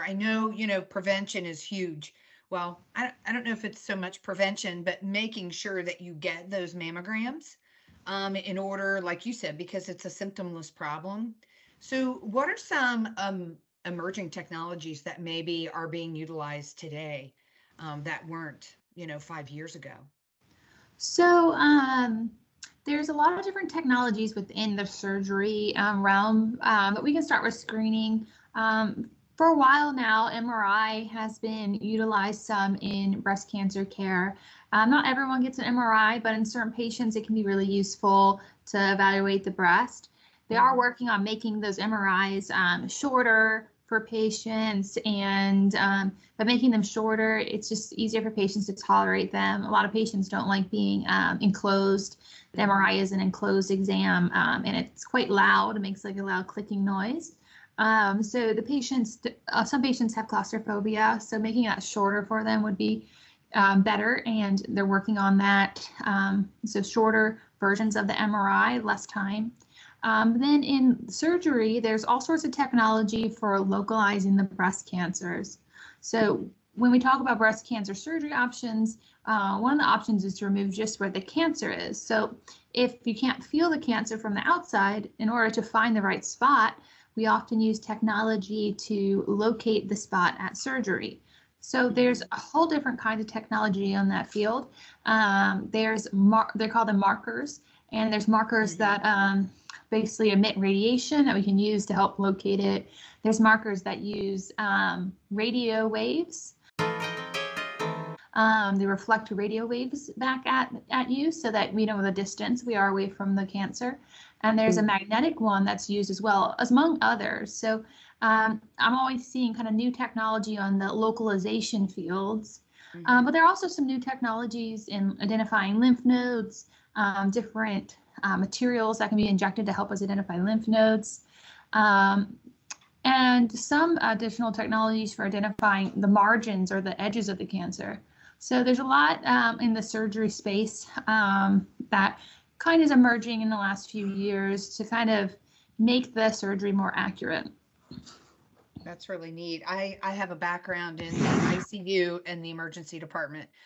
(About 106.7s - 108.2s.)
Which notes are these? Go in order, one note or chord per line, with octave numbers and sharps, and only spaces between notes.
E3 F3 A3 D#4 F4
A#4 D#5 G5
C4
G4 G#4 C#5 E5 G5 G#5
F4 D#5
D#3 E3 A3 C4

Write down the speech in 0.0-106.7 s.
I know, you know, prevention is huge. Well, I, I don't know if it's so much prevention, but making sure that you get those mammograms um, in order, like you said, because it's a symptomless problem. So, what are some um, emerging technologies that maybe are being utilized today um, that weren't, you know, five years ago? So, um, there's a lot of different technologies within the surgery um, realm, um, but we can start with screening. Um, for a while now, MRI has been utilized some in breast cancer care. Um, not everyone gets an MRI, but in certain patients, it can be really useful to evaluate the breast. They are mm-hmm. working on making those MRIs um, shorter for patients, and um, by making them shorter, it's just easier for patients to tolerate them. A lot of patients don't like being um, enclosed. The MRI is an enclosed exam, um, and it's quite loud. It makes like a loud clicking noise. Um, so the patients, uh, some patients have claustrophobia, so making that shorter for them would be um, better, and they're working on that. Um, so shorter versions of the MRI, less time. Um, then in surgery, there's all sorts of technology for localizing the breast cancers. So when we talk about breast cancer surgery options, uh, one of the options is to remove just where the cancer is. So if you can't feel the cancer from the outside, in order to find the right spot, we often use technology to locate the spot at surgery. So there's a whole different kind of technology on that field. Um, there's mar- they're called the markers, and there's markers mm-hmm. that um, basically emit radiation that we can use to help locate it. There's markers that use um, radio waves.